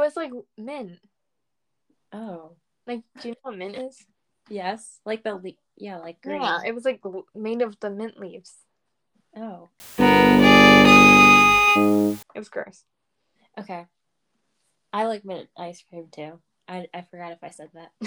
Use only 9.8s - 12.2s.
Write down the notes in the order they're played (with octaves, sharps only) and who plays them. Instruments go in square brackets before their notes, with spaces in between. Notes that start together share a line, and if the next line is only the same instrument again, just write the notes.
[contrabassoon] G1 [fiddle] B3 A#4
[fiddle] G#4 D5
G#4 D#6
[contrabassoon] G#2